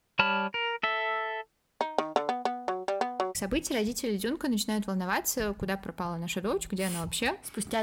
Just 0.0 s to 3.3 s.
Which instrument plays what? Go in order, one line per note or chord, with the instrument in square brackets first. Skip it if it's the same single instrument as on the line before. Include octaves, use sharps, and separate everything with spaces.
[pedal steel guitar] G3 C#5 A5 B5 F6
A#4
A4 E5
[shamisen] D#4
D#3
D3
B3
B3
F#3
G3
B3
F#3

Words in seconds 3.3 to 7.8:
событий, родители Дюнка начинают волноваться, куда пропала наша дочь, где она вообще. Спустя